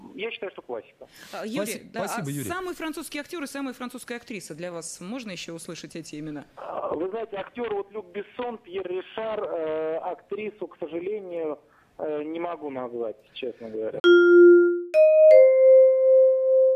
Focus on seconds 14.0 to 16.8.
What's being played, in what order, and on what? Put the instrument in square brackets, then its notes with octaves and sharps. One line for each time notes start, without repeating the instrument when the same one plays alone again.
[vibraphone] F4
D#5
C5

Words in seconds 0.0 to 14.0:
я считаю, что классика. А, Юрий, Спасибо, да, спасибо, а Юрий. самый французский актер и самая французская актриса для вас, можно еще услышать эти имена? А, вы знаете, актер вот Люк Бессон, Пьер Ришар, э, актрису, к сожалению, э, не могу назвать, честно говоря.